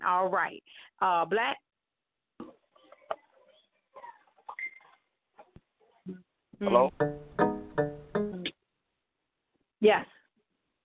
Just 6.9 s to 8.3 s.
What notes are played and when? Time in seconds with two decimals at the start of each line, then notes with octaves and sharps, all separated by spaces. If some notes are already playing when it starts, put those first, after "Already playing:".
7.00 D3
7.39 G#3 B3 D#4
7.78 D3
8.15 G#3